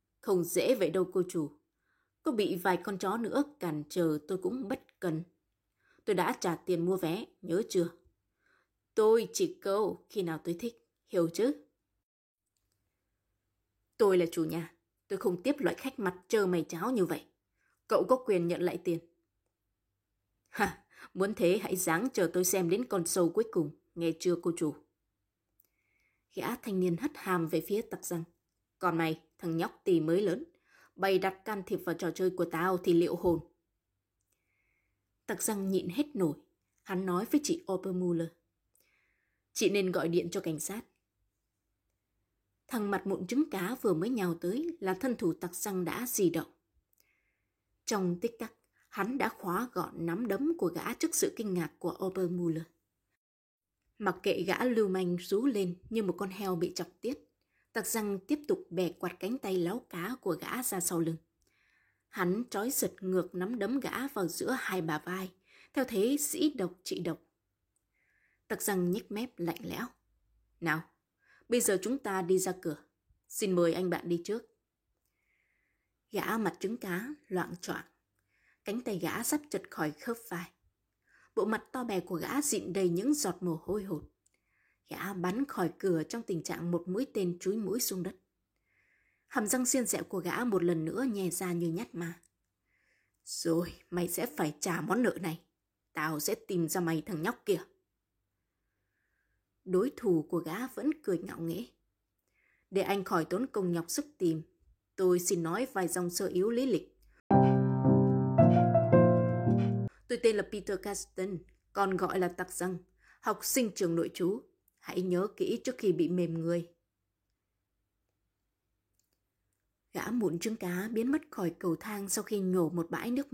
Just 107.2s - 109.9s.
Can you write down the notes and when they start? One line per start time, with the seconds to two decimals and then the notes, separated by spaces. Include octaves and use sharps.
107.31 C3 G3 G5
107.84 C3 G3
108.38 A#2 F3 E5
108.56 F5
108.74 E5
108.92 A#2 F3 C5
109.46 A#2 G3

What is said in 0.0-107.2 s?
Không dễ vậy đâu cô chủ. Có bị vài con chó nữa cản trở tôi cũng bất cần. Tôi đã trả tiền mua vé, nhớ chưa? Tôi chỉ câu khi nào tôi thích, hiểu chứ? Tôi là chủ nhà, tôi không tiếp loại khách mặt trơ mày cháo như vậy. Cậu có quyền nhận lại tiền. Ha, muốn thế hãy dáng chờ tôi xem đến con sâu cuối cùng, nghe chưa cô chủ? Gã thanh niên hất hàm về phía tặc răng. Còn mày, thằng nhóc tì mới lớn, bày đặt can thiệp vào trò chơi của tao thì liệu hồn. Tặc răng nhịn hết nổi. Hắn nói với chị Obermuller. Chị nên gọi điện cho cảnh sát. Thằng mặt mụn trứng cá vừa mới nhào tới là thân thủ tặc răng đã di động. Trong tích tắc, hắn đã khóa gọn nắm đấm của gã trước sự kinh ngạc của Obermuller. Mặc kệ gã lưu manh rú lên như một con heo bị chọc tiết, tặc răng tiếp tục bẻ quạt cánh tay láo cá của gã ra sau lưng. Hắn trói giật ngược nắm đấm gã vào giữa hai bà vai, theo thế sĩ độc trị độc. Tặc răng nhếch mép lạnh lẽo. Nào, bây giờ chúng ta đi ra cửa. Xin mời anh bạn đi trước. Gã mặt trứng cá, loạn choạng. Cánh tay gã sắp chật khỏi khớp vai. Bộ mặt to bè của gã dịn đầy những giọt mồ hôi hột. Gã bắn khỏi cửa trong tình trạng một mũi tên chúi mũi xuống đất. Hàm răng xiên xẹo của gã một lần nữa nhè ra như nhát ma. Rồi, mày sẽ phải trả món nợ này. Tao sẽ tìm ra mày thằng nhóc kia. Đối thủ của gã vẫn cười ngạo nghễ. Để anh khỏi tốn công nhọc sức tìm, tôi xin nói vài dòng sơ yếu lý lịch.